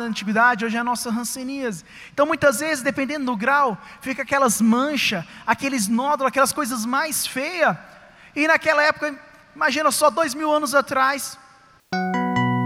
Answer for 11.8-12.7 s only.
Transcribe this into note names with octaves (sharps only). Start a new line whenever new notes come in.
F#3 F#5
B3 B5
B2 B5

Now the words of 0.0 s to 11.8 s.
na antiguidade, hoje é a nossa ranceníase. Então, muitas vezes, dependendo do grau, fica aquelas manchas, aqueles nódulos, aquelas coisas mais feias. E naquela época, imagina só dois mil anos atrás,